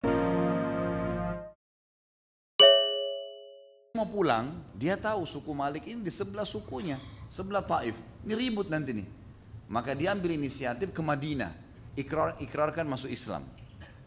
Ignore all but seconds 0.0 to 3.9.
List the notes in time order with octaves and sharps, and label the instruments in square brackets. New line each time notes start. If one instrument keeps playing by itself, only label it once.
[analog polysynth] G#1 F3 [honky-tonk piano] A#2 [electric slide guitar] C#4 A#4 [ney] D#5
[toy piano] G#4 C#5 E5 [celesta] F#7